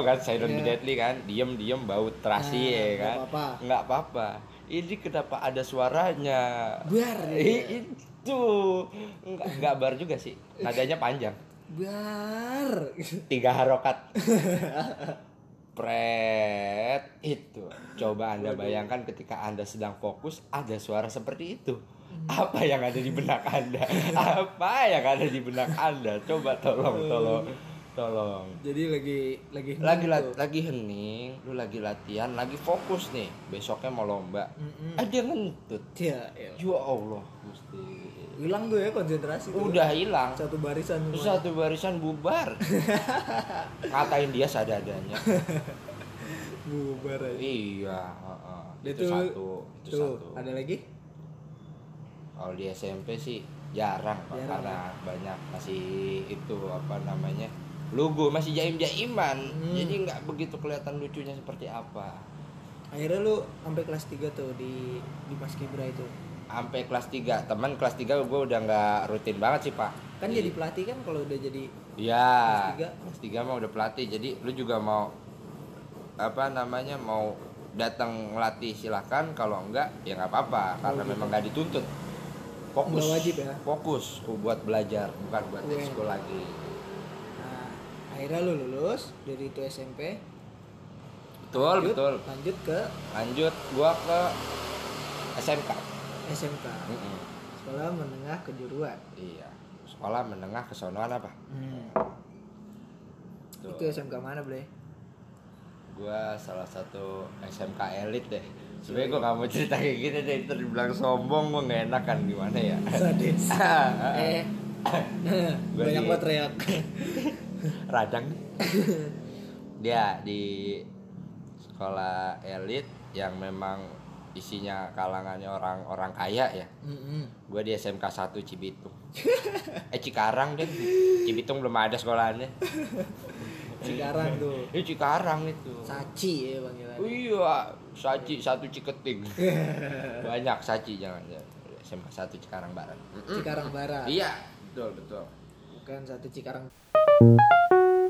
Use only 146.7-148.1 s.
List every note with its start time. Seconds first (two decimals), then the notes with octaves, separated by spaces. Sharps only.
146.95 D#5
147.08 D5
147.21 A#2
147.39 G#5
147.51 F5
147.71 F#4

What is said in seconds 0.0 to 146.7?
kan silent but Iya. deadly kan? Diem diem bau terasi Nah, ya kan? nggak apa-apa. Ini kenapa ada suaranya? Biar, Ih, itu. Nggak nggak bar juga sih. Nadanya panjang. Bar. tiga harokat. Pret. Itu. Coba anda bayangkan ketika anda sedang fokus ada suara seperti itu. Apa yang ada di benak anda? Apa yang ada di benak anda? Coba tolong tolong tolong Jadi lagi lagi lagi tuh. lat- lagi hening lu lagi latihan lagi fokus nih besoknya mau lomba Mm-mm. ah dia ngentut Ya, ya. ya Allah mesti Hilang tuh ya konsentrasi tuh. udah hilang Satu barisan Terus satu barisan bubar ngatain dia sadadanya Bubar aja. iya heeh. itu, Itu- satu itu Tuh, satu ada lagi? kalau di SMP sih jarang Jarang. karena banyak masih itu apa namanya lugu masih jaim jaiman Hmm. jadi nggak begitu kelihatan lucunya seperti apa Akhirnya lu sampai kelas 3 tuh di di Paskibra itu. sampai kelas 3 teman kelas 3 gue udah nggak rutin banget sih pak Kan jadi pelatih kan kalau udah jadi Iya. Kelas tiga? Kelas tiga mah udah pelatih. Jadi lu juga mau apa namanya mau datang ngelatih silahkan kalau enggak ya nggak apa-apa karena gitu. memang nggak dituntut fokus Nggak wajib ya? fokus buat belajar bukan buat Weh. ekskul lagi Nah, akhirnya lu lulus dari itu SMP. betul lanjut, betul Lanjut ke lanjut gua ke SMK SMK. Mm-mm. Sekolah Menengah Kejuruan. iya sekolah menengah kesonoan apa Hmm. Tuh. Itu SMK mana, Bre? gua salah satu SMK elit deh sebenarnya gua nggak mau cerita kayak gini deh ntar dibilang sombong gua nggak enak kan gimana ya Sadis. eh. Gua Banyak di- banget teriak. radang dia di sekolah elit yang memang isinya kalangannya orang-orang kaya ya Mm-mm. gue di SMK 1 Cibitung eh Cikarang deh Cibitung belum ada sekolahannya Cikarang tuh. ini Cikarang itu Saci ya panggilannya. iya saci satu Ciketing banyak saci jangan ya. SMK 1 Cikarang Barat. Cikarang Barat. iya betul betul Bukan satu Cikarang